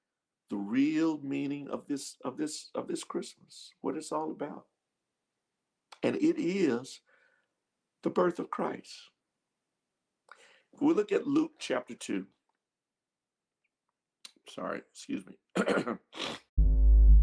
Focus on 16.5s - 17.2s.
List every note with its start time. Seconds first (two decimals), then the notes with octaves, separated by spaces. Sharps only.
16.58 G#1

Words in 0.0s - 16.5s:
the real meaning of this of this of this Christmas, what it's all about. And it is the birth of Christ. If we look at Luke chapter 2, sorry, excuse me.